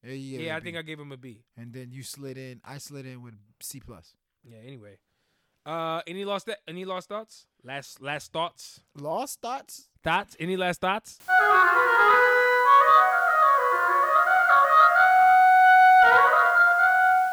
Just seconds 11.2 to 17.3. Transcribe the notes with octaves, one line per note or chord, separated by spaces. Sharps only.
F#5
G#4
F#4
F4
B4
A#4
G#4
B4
C#5
D#5
F#5
F5
D#5
C#5
B4
F4
C#5
D#5
F5
F#5
F5
C#5
D#5
F5
F#5
A#4
B4
C#5
D#5
F5
F5
F#5